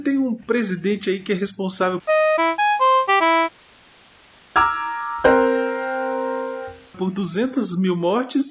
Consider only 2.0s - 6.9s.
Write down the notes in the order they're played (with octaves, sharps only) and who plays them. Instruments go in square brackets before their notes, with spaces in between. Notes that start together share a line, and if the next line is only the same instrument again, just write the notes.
[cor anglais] D#5
E4
G#5
C5
G4
E4
[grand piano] A#5 D6 E6 F6 G#6
C4 A#4 C5 F#6 G6